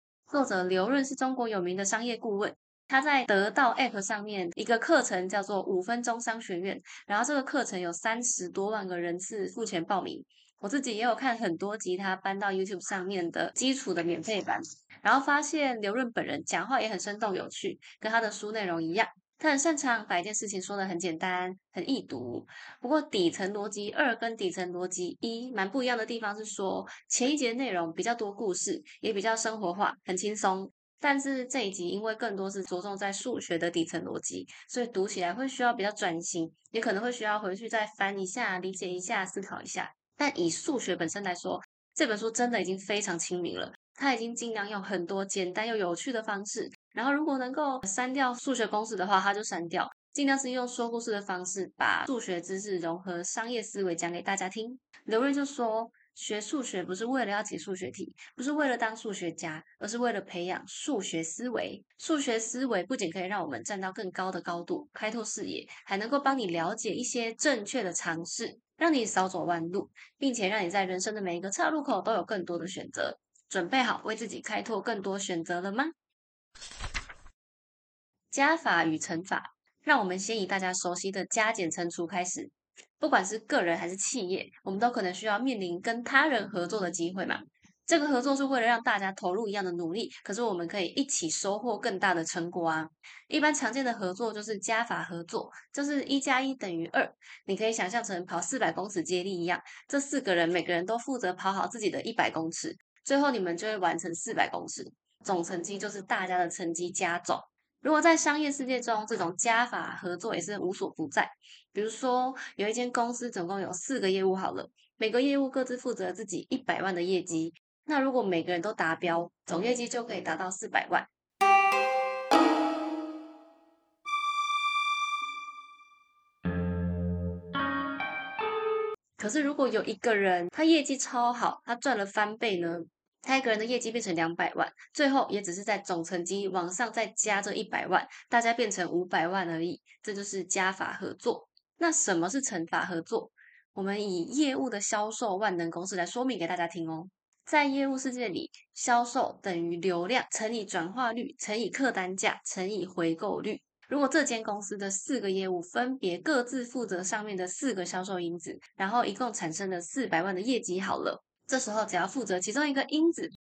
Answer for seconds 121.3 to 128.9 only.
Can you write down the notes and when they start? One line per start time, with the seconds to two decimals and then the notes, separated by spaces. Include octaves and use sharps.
121.41 G4
121.72 C5
122.31 D#4 E4 G#5
124.06 D6
126.45 F2
127.55 C#4 D#4
128.00 G5
128.39 G#4 A4 A5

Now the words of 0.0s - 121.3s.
作者刘润是中国有名的商业顾问。他在得到 App 上面一个课程叫做五分钟商学院，然后这个课程有三十多万个人次付钱报名。我自己也有看很多集他搬到 YouTube 上面的基础的免费版，然后发现刘润本人讲话也很生动有趣，跟他的书内容一样，他很擅长把一件事情说的很简单、很易读。不过底层逻辑二跟底层逻辑一蛮不一样的地方是说，前一节内容比较多故事，也比较生活化，很轻松。但是这一集因为更多是着重在数学的底层逻辑，所以读起来会需要比较专心，也可能会需要回去再翻一下、理解一下、思考一下。但以数学本身来说，这本书真的已经非常亲民了。它已经尽量用很多简单又有趣的方式，然后如果能够删掉数学公式的话，它就删掉，尽量是用说故事的方式把数学知识融合商业思维讲给大家听。刘瑞就说。学数学不是为了要解数学题，不是为了当数学家，而是为了培养数学思维。数学思维不仅可以让我们站到更高的高度，开拓视野，还能够帮你了解一些正确的常识，让你少走弯路，并且让你在人生的每一个岔路口都有更多的选择。准备好为自己开拓更多选择了吗？加法与乘法，让我们先以大家熟悉的加减乘除开始。不管是个人还是企业，我们都可能需要面临跟他人合作的机会嘛。这个合作是为了让大家投入一样的努力，可是我们可以一起收获更大的成果啊。一般常见的合作就是加法合作，就是一加一等于二。你可以想象成跑四百公尺接力一样，这四个人每个人都负责跑好自己的一百公尺，最后你们就会完成四百公尺，总成绩就是大家的成绩加总。如果在商业世界中，这种加法合作也是无所不在。比如说，有一间公司总共有四个业务，好了，每个业务各自负责自己一百万的业绩。那如果每个人都达标，总业绩就可以达到四百万。